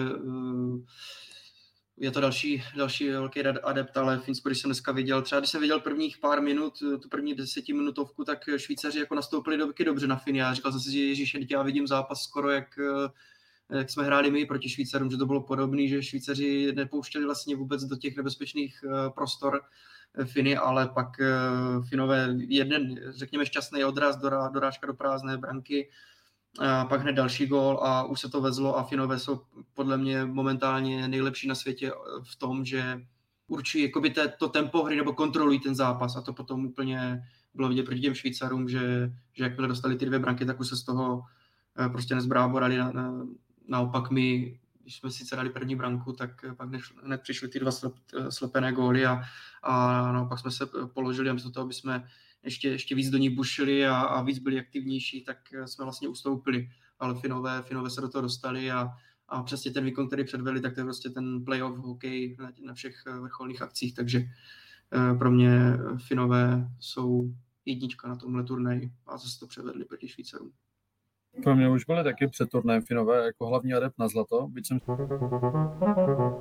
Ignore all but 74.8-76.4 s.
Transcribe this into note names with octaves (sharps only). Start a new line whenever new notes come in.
B2
C#3
C#3
B2
B2
B2
D#3
F#3
G#3
F#3
C#3
B2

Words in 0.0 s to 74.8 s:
Eh, je to další, další velký adept, ale Finsko, když jsem dneska viděl, třeba když jsem viděl prvních pár minut, tu první desetiminutovku, tak Švýcaři jako nastoupili doby dobře na Finy. Já říkal jsem si, že Ježíš, já vidím zápas skoro jak, eh, jak jsme hráli my proti Švýcarům, že to bylo podobné, že Švýcaři nepouštěli vlastně vůbec do těch nebezpečných eh, prostor Finy, ale pak eh, Finové jeden, řekněme, šťastný odraz, dorážka do prázdné branky, a pak hned další gól a už se to vezlo a Finové jsou podle mě momentálně nejlepší na světě v tom, že určují jakoby te, to tempo hry nebo kontrolují ten zápas a to potom úplně bylo vidět proti těm Švýcarům, že, že jakmile dostali ty dvě branky, tak už se z toho eh, prostě nezbráborali. Na, na, naopak my když jsme sice dali první branku, tak pak hned přišly ty dva slepené góly a, a no, pak jsme se položili a místo toho, aby jsme ještě, ještě víc do ní bušili a, a víc byli aktivnější, tak jsme vlastně ustoupili. Ale Finové, Finové se do toho dostali a, a přesně ten výkon, který předvedli, tak to je prostě ten playoff hokej na, na všech vrcholných akcích, takže eh, pro mě Finové jsou jednička na tomhle turnaji a zase to převedli proti Švýcarům. Pro mě už byly taky před turnajem Finové jako hlavní adept na zlato, byť jsem